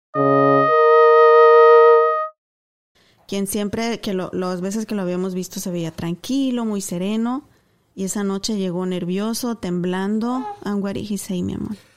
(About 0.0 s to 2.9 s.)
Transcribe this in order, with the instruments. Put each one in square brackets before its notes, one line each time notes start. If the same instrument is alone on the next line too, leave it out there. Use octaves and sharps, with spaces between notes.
[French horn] C#3 [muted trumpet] D#5
[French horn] A#4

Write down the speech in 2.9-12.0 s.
quien siempre, que lo, las veces que lo habíamos visto se veía tranquilo, muy sereno. Y esa noche llegó nervioso, temblando. And what did he say, mi amor?